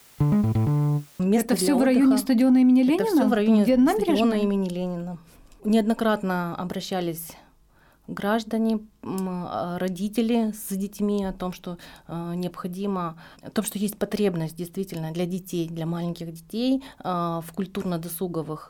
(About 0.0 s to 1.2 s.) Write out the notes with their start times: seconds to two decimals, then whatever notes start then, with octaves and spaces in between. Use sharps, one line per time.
0.20 D3
0.32 G#3
0.43 A2
0.55 A2
0.67 D3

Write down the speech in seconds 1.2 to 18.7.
место это все в районе стадиона имени Ленина? Это все в районе стадиона имени Ленина. Неоднократно обращались граждане, а, родители с детьми о том, что а, необходимо, о том, что есть потребность действительно для детей, для маленьких детей а, в культурно-досуговых